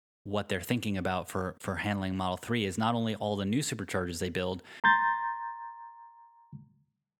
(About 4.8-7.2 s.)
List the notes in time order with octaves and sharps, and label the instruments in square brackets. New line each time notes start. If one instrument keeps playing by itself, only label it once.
[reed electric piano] A#5 C6 G6 A6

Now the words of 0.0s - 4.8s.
what they're thinking about for for handling Model Three is not only all the new superchargers they build,